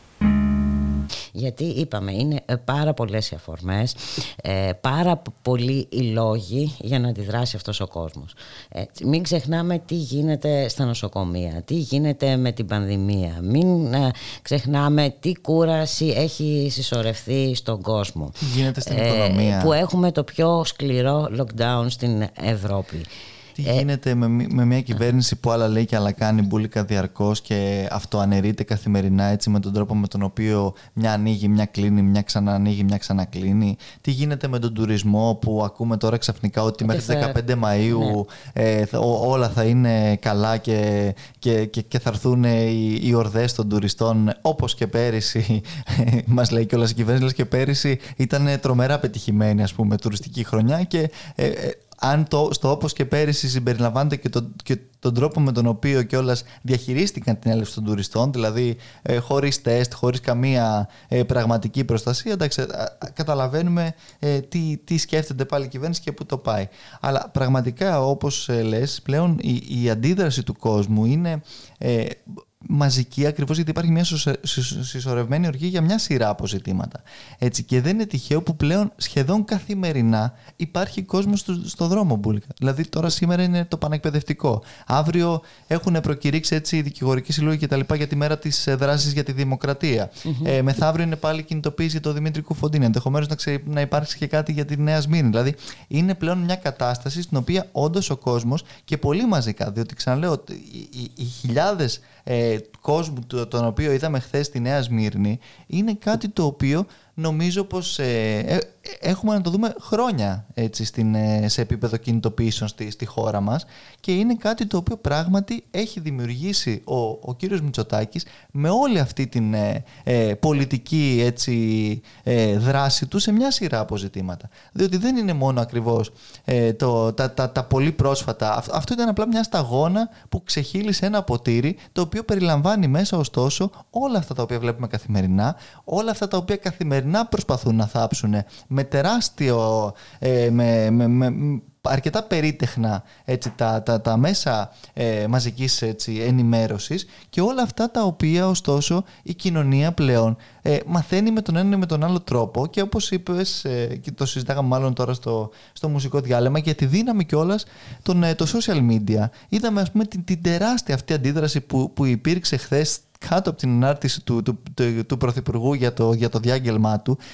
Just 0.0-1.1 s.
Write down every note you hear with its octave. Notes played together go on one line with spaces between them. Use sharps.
D2 G#3